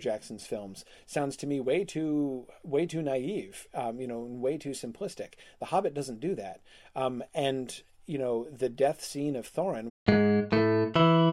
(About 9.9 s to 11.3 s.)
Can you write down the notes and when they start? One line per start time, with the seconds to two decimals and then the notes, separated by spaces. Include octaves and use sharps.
10.08 G#2 G#3
10.52 A2 A3
10.96 E3 E4